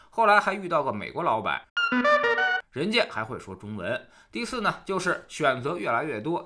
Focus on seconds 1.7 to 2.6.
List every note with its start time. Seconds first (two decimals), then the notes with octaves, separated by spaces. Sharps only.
1.77 F6
1.92 B3
2.04 D5
2.23 A#4
2.38 F#5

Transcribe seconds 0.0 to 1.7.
后来还遇到个美国老板。